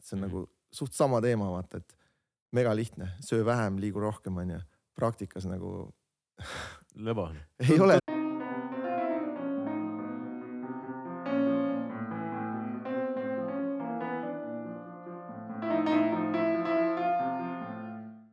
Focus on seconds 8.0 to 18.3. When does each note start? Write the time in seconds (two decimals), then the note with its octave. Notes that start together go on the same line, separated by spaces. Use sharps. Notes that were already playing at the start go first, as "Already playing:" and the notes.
8.08 C3 D#4
8.30 C3
8.40 B3
8.51 C3
8.72 B2 C4
8.84 F4
8.93 B2 E4
9.10 B2 D#4
9.23 D4
9.36 F3 C#4
9.57 A2
9.67 D#4
9.78 F3
9.98 B2
10.20 B2
10.41 B2
10.62 C3
10.83 C3
11.05 F3
11.26 A#2 C#4
11.47 F3
11.68 A#2
11.90 A2
12.11 E3
12.32 A2
12.53 B2
12.74 B2
12.85 C4
12.96 B2
13.16 A2 C4
13.37 F3
13.48 C#4
13.59 F3
13.80 E3 A#3
14.00 E3 B3
14.23 E3 D4
14.43 A#2
14.65 F3
14.85 F3
15.06 F3
15.29 A2
15.49 A2
15.62 E4
15.70 F3 D#4
15.86 D#4
15.92 A2 E4
16.12 F3 D#4
16.34 F3 E4
16.55 F3
16.65 E4
16.77 F3
16.97 F3 F4
17.19 C3
17.39 F3
17.61 A2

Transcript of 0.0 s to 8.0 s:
see on mm -hmm. nagu suht sama teema, vaata, et mega lihtne, söö vähem, liigu rohkem, onju. praktikas nagu lõbo. ei ole